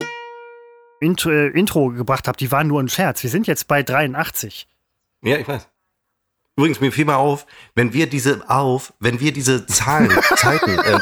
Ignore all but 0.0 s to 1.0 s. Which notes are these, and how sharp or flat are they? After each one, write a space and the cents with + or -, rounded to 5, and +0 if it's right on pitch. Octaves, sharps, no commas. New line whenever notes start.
A#4 +30